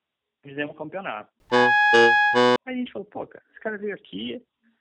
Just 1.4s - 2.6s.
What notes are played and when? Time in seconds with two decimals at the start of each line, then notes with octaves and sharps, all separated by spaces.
1.52 B2 G#5
1.93 A#2
2.35 B2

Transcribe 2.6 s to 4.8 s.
Aí a gente falou, pô, cara, esse cara veio aqui,